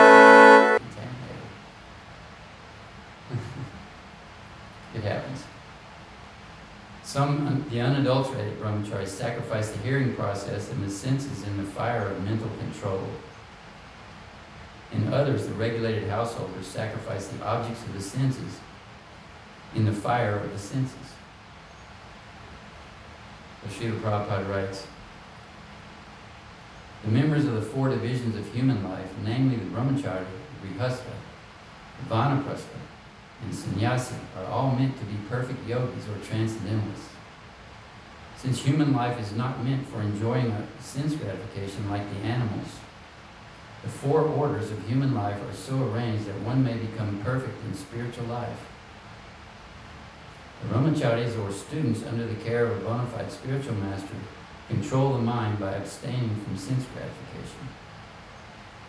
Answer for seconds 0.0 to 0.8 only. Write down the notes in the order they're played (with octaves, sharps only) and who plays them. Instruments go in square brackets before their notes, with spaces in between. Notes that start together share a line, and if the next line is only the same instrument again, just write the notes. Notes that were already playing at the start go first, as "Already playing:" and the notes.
Already playing: [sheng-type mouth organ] A3 C#4 A4 B4 E5
F#4 A4